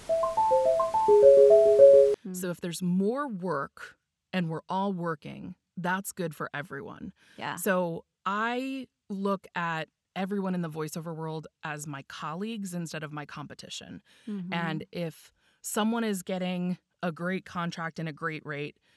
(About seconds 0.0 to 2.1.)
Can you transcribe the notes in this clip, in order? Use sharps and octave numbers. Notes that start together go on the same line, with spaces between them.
E5
C6
A5
C5
E5
C6
A5
G#4
C#5
G#4
E5
G#4
C#5
G#4